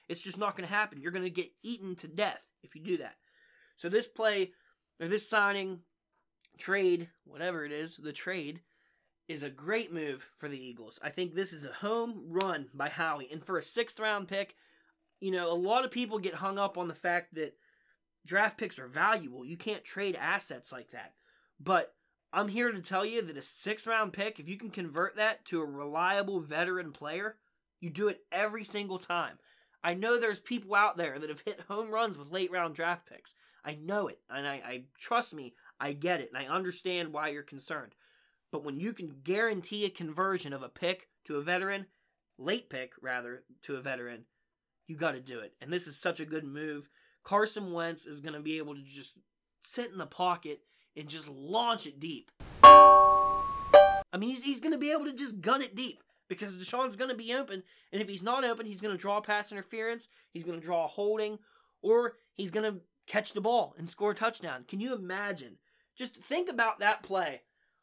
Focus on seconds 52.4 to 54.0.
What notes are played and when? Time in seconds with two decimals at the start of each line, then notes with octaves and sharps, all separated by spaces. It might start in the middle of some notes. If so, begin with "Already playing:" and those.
52.64 D4 G4 G5 C#6
53.74 D5 G5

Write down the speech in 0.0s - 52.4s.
It's just not going to happen. You're going to get eaten to death if you do that. So this play or this signing trade, whatever it is, the trade is a great move for the Eagles. I think this is a home run by Howie. And for a sixth round pick, you know, a lot of people get hung up on the fact that draft picks are valuable. You can't trade assets like that. But I'm here to tell you that a sixth round pick, if you can convert that to a reliable veteran player, you do it every single time. I know there's people out there that have hit home runs with late round draft picks. I know it. And I, I trust me, I get it. And I understand why you're concerned. But when you can guarantee a conversion of a pick to a veteran, late pick rather, to a veteran, you got to do it. And this is such a good move. Carson Wentz is going to be able to just sit in the pocket and just launch it deep.